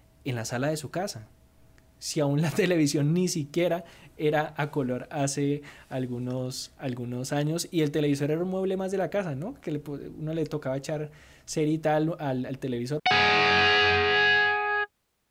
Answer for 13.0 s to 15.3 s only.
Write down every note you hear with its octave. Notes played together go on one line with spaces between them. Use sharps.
G#4 F#5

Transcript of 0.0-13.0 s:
en la sala de su casa? Si aún la televisión ni siquiera era a color hace algunos, algunos años y el televisor era un mueble más de la casa, ¿no? Que le, uno le tocaba echar cerita al, al, televisor